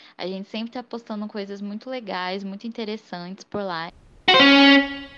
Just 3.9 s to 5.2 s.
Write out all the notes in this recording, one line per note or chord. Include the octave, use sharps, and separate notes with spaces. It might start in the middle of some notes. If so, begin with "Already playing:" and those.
F#4
C5
C#4